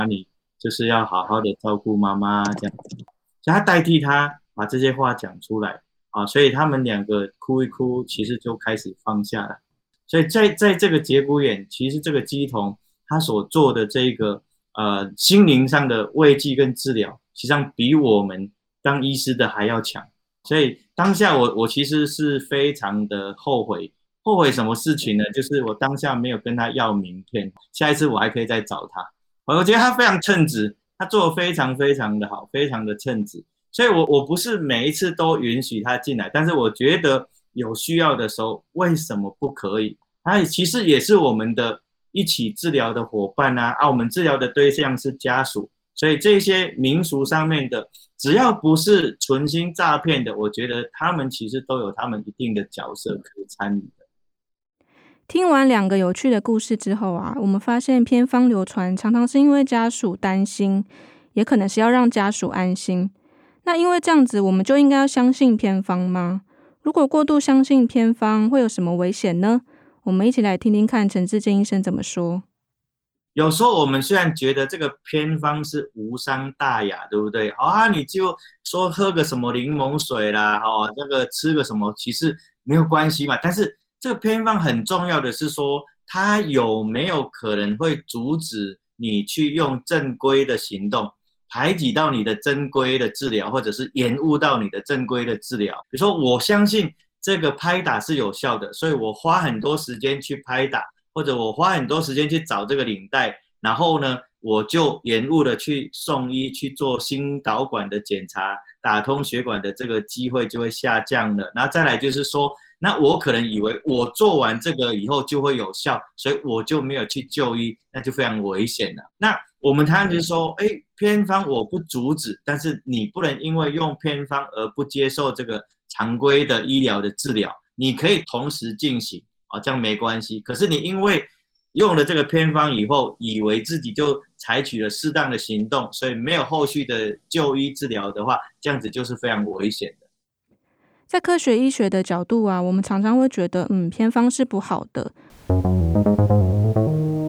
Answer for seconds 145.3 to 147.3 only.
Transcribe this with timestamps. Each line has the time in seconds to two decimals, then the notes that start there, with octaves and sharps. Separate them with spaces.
145.49 F#2
145.64 F#2
145.80 E2
145.95 G#2
146.06 G#2
146.18 G#2
146.30 G#2
146.41 F#2
146.52 G#2
146.64 A2
146.76 A2
146.87 D#3